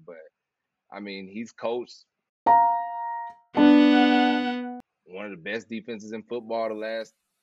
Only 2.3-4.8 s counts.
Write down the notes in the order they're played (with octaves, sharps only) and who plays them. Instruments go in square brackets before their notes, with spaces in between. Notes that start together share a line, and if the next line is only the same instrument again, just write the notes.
[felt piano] F5 A#5
[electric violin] B3 F#5 [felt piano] D4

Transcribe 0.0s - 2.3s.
But I mean, he's coached